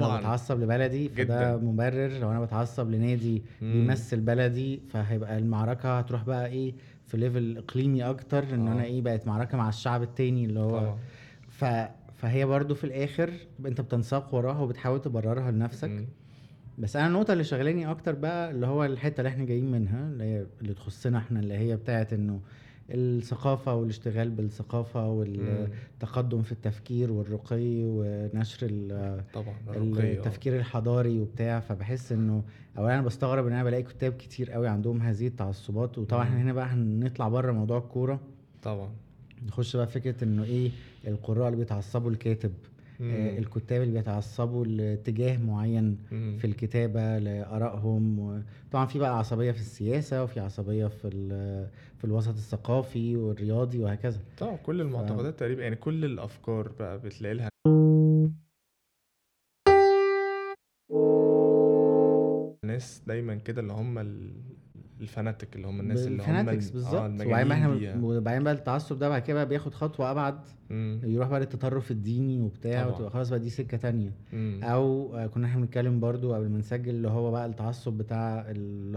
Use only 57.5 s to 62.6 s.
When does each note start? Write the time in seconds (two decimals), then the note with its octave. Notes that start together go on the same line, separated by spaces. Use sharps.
57.65 D#3
59.67 G4
60.92 D#3 C4 A4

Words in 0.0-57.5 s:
أنا بتعصب لبلدي فده جداً. مبرر لو أنا بتعصب لنادي مم. بيمثل بلدي فهيبقى المعركة هتروح بقى إيه في ليفل إقليمي أكتر إن آه. أنا إيه بقت معركة مع الشعب التاني اللي هو طبعا ف فهي برضو في الآخر أنت بتنساق وراها وبتحاول تبررها لنفسك مم. بس أنا النقطة اللي شغلاني أكتر بقى اللي هو الحتة اللي إحنا جايين منها اللي هي اللي تخصنا إحنا اللي هي بتاعت إنه الثقافة والاشتغال بالثقافة والتقدم في التفكير والرقي ونشر ال- طبعا آه. التفكير الحضاري وبتاع فبحس إنه اولا أنا بستغرب إن أنا بلاقي كتاب كتير قوي عندهم هذه التعصبات وطبعا. إحنا هنا بقى هنطلع بره موضوع الكورة طبعا نخش بقى فكرة إنه إيه القراء اللي بيتعصبوا الكاتب. آه الكتاب اللي بيتعصبوا لاتجاه معين مم. في الكتابة لآرائهم وطبعا في بقى عصبية في السياسة وفي عصبية في ال- في الوسط الثقافي والرياضي وهكذا طبعا كل المعتقدات تقريبا يعني كل الأفكار بقى بتلاقي لها